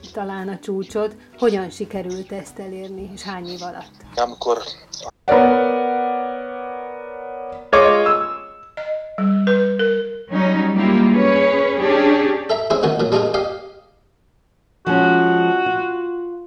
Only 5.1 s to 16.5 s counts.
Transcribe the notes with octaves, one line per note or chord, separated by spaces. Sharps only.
B3 A#4 C#5 D5 F#5
G#3 F4 C#5 D#5 D6
E6
D#5
G3
B4
A#4
F#3 G3 C#4 D#4
G3 G#3 A#3 E4 F4 G4
C#4 G#4 B4 C#5
C#4 D4 G4 G#4
A4 E5 A#5
G#3 C4 C#4 E4 G#4
C#2 D#3 C#4 F#4 F#5
A#2 F#3
G3 G#3 D4 D#4 F4 G#4
G4 D#5 F5 G5
F3 G#3 C#4 F#4
F4